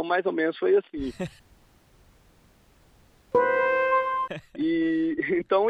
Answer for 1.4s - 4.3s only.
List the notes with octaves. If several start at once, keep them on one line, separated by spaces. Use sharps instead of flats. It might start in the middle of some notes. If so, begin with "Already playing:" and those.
B4 C5
C6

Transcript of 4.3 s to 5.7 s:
e então